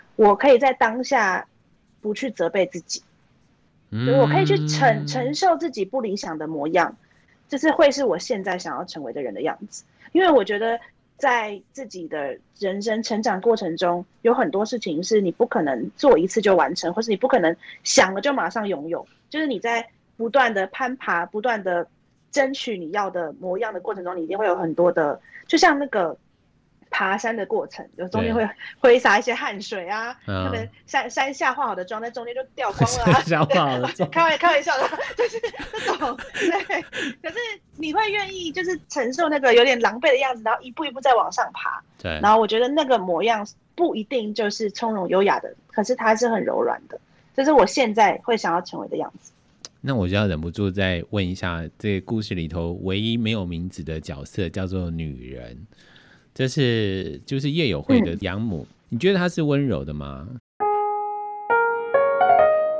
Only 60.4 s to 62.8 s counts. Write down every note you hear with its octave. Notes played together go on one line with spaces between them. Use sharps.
G#4
A#4
C#5
F#5
F5
D#5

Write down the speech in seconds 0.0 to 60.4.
我可以在当下不去责备自己，我可以去承承受自己不理想的模样，就是会是我现在想要成为的人的样子，因为我觉得。在自己的人生成长过程中，有很多事情是你不可能做一次就完成，或是你不可能想了就马上拥有。就是你在不断的攀爬、不断的争取你要的模样的过程中，你一定会有很多的，就像那个。爬山的过程，就中间会挥洒一些汗水啊，可能山山下化好的妆在中间就掉光了啊。开玩开玩笑的， 就是这种对。可是你会愿意就是承受那个有点狼狈的样子，然后一步一步再往上爬。对。然后我觉得那个模样不一定就是从容优雅的，可是它是很柔软的，这是我现在会想要成为的样子。那我就要忍不住再问一下，这个故事里头唯一没有名字的角色叫做女人。这是就是叶友慧的养母，嗯、你觉得她是温柔的吗？